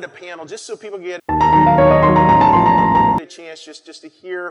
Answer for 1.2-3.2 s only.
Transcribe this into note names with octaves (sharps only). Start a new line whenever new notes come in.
D#2 A5
A#5
D#3 F#3 A#5
F5
D#2 C#5
D#5
D#3 F#3 C6
A#5
A1 A#5
A5
A2 F3 C6
A#5
A1 A#5
A#5